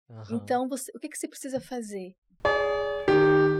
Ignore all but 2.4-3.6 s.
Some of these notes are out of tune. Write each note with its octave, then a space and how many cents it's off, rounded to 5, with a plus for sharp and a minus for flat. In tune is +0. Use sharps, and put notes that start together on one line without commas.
G#4 +0 D5 -45
D#3 -25 G4 +0